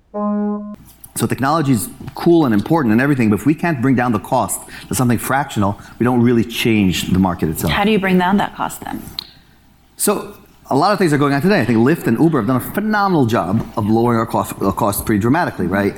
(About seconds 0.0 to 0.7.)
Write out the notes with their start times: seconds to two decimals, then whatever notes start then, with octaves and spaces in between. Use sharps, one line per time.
0.14 G#3
0.56 G#3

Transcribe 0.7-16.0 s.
So technology is cool and important and everything, but if we can't bring down the cost to something fractional, we don't really change the market itself. How do you bring down that cost then? So a lot of things are going on today. I think Lyft and Uber have done a phenomenal job of lowering our cost, our costs pretty dramatically, right?